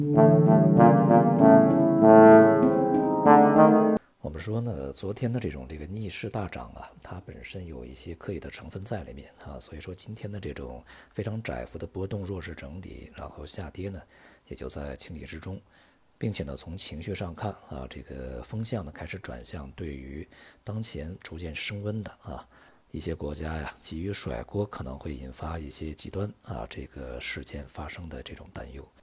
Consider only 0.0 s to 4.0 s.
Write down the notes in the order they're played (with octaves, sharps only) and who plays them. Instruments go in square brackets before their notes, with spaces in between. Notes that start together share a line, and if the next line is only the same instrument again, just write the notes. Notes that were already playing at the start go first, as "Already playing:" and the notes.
Already playing: [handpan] D3
[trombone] A2 [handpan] E3
[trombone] A2 [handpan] G3
[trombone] A#2 [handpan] C#3
[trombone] A#2 [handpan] B3
[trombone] A2 [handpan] C#4
[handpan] E4
[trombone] A2 [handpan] G#3
[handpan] G#4
C4
D#4
[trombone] D3 [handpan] A3
[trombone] D#3 [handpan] A3